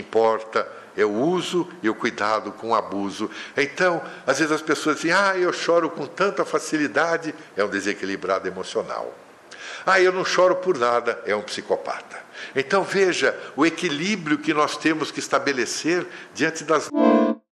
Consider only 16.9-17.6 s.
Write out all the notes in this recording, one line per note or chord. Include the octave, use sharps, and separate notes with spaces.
A3 A#3 D4 E4 C5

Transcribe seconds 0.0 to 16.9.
importa é o uso e o cuidado com o abuso. Então, às vezes as pessoas dizem: ah, eu choro com tanta facilidade, é um desequilibrado emocional. Ah, eu não choro por nada, é um psicopata. Então veja o equilíbrio que nós temos que estabelecer diante das